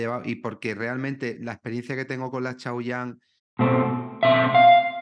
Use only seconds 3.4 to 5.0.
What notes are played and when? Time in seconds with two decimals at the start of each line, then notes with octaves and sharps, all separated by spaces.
3.59 B2 A3 C4
4.23 B2 A3 C4 E5
4.55 F5